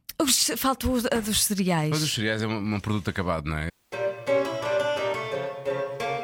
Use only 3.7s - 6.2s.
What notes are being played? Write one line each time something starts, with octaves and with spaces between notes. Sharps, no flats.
A#2 G3
A#2 G3 C#4
E4
A#2 G3 D4
D4
A#2 G3 D#4
A3
C#3 F3 A3
C#3 F3 A3
C#3 F3 A3 A#3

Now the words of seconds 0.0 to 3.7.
Os, a dos cereais. Mas os cereais é um, um produto acabado, não é?